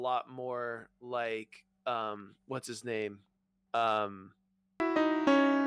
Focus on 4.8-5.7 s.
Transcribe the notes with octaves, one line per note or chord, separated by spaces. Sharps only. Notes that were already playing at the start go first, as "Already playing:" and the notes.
Already playing: E4 F#4 E5
D#4 D#5
C#4 C#5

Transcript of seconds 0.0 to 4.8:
lot more like um what's his name um